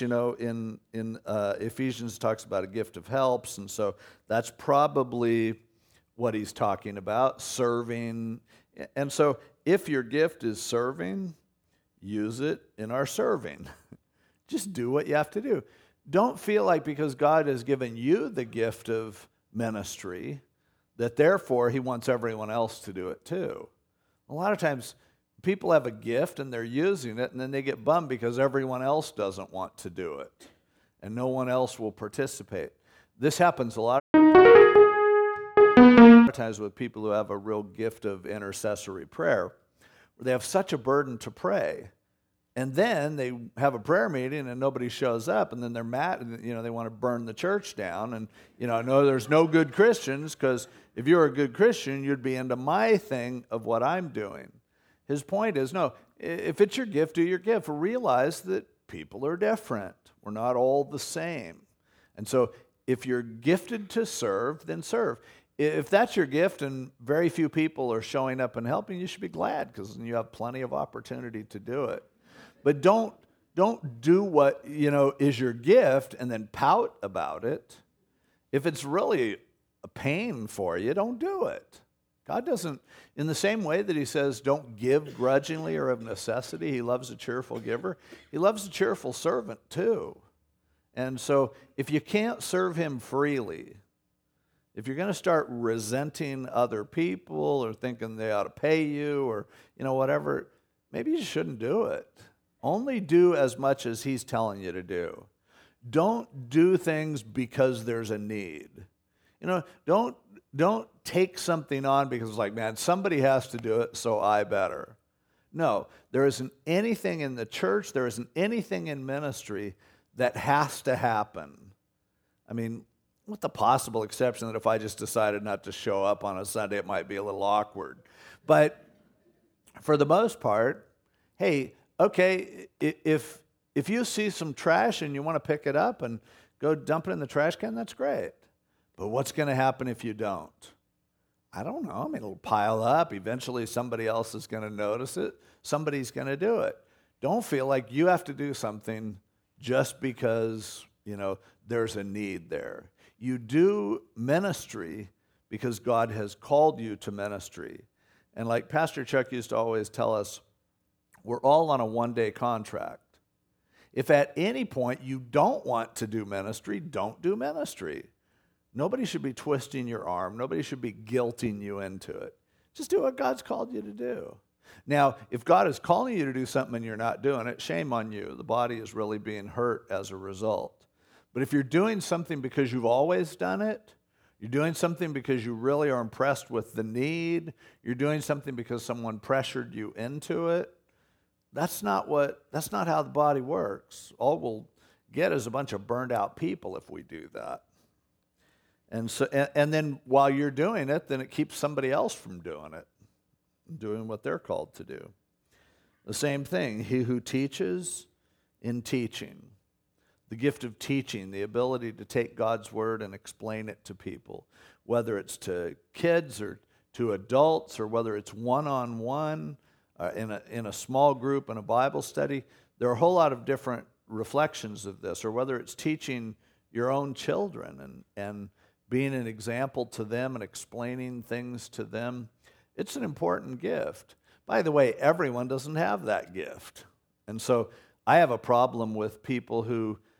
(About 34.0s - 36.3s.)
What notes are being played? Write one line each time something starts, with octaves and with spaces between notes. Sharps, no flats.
D#4
F#4
A#4
G#4
G#4
G#4
B3
A#3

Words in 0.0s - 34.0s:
you know, in, in uh, Ephesians talks about a gift of helps, and so that's probably what he's talking about serving. And so if your gift is serving, use it in our serving. Just do what you have to do. Don't feel like because God has given you the gift of ministry, that therefore he wants everyone else to do it too. A lot of times people have a gift and they're using it and then they get bummed because everyone else doesn't want to do it and no one else will participate. This happens a lot